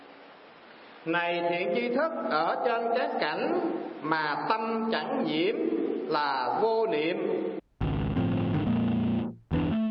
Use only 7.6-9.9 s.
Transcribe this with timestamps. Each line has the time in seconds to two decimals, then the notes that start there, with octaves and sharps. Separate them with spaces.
7.81 G#1 C#2
8.16 G1 A2 F3 C4
8.54 F1 G#2 D3 D#3
8.67 F2 A#2 G#3 A#3
9.51 G1 E2 E3 D4
9.71 A3